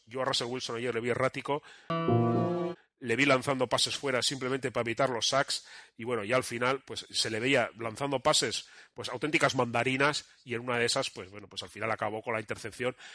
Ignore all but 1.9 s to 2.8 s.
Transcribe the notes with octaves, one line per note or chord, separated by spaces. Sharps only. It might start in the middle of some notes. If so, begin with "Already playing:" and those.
Already playing: E3
A#2
F3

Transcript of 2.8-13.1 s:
le vi lanzando pases fuera simplemente para evitar los sacks y bueno, ya al final pues se le veía lanzando pases pues auténticas mandarinas y en una de esas pues bueno, pues al final acabó con la intercepción,